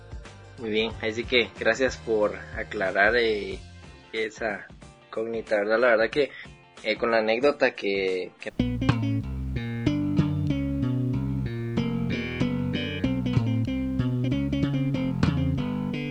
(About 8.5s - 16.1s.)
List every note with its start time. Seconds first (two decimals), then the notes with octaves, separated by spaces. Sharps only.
8.59 A#1 B3
8.82 C4
8.92 A2
9.02 C#4
9.23 C2
9.56 A#2
9.86 G1 D4
10.18 F#2 D3
10.50 C#2 C#4
10.82 B2
11.13 C2
11.45 A#2
11.77 F1 A#3
12.09 E2 B2
12.40 F#1 B3
12.73 F#2 D3
13.04 B1 C4
13.26 B3
13.36 A2
13.46 C4
13.67 C2 C4
13.99 B2
14.24 C4
14.31 C#2 C#4
14.53 C#4
14.62 C#3
14.74 C4
14.94 F1 C4
15.26 E2 C#3
15.37 C4
15.58 G1 B3
15.93 D3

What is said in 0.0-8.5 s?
Muy bien, así que gracias por aclarar eh, esa cógnita, ¿verdad? La verdad que eh, con la anécdota que, que,